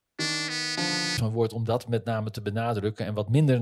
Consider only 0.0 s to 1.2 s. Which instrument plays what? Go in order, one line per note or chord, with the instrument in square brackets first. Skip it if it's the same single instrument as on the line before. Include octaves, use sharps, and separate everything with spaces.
[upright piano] D#3 [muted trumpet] D4
[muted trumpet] B3
[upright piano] D3 F3 [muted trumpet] B3